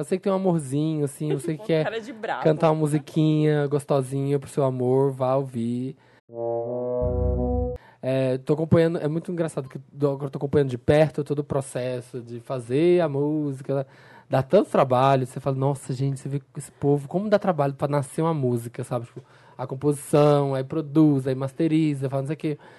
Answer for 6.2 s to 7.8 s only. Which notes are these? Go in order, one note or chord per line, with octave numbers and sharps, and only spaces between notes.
A#2
B2
C2 F#2
B3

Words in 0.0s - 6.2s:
Eu sei que tem um amorzinho, assim, você que quer Cara de bravo. cantar uma musiquinha gostosinha pro seu amor, vá ouvir.